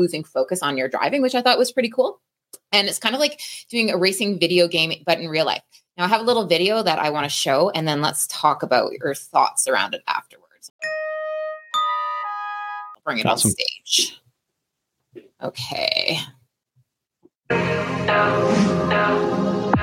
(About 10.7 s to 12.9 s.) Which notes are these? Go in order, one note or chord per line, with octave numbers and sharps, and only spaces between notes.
D#5 A#6 D#7
D5 A#5 B5 D#6
G#5 B5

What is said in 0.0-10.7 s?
losing focus on your driving, which I thought was pretty cool. And it's kind of like doing a racing video game, but in real life. Now, I have a little video that I want to show, and then let's talk about your thoughts around it afterwards.